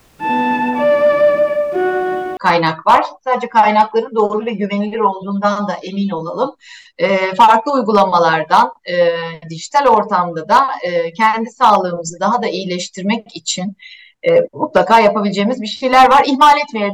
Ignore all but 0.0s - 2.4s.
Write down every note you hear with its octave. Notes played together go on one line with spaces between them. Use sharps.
B3 A5
D5
F#4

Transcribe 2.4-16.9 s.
kaynak var. Sadece kaynakların doğru ve güvenilir olduğundan da emin olalım. E, farklı uygulamalardan, e, dijital ortamda da e, kendi sağlığımızı daha da iyileştirmek için e, mutlaka yapabileceğimiz bir şeyler var. İhmal etmeyelim.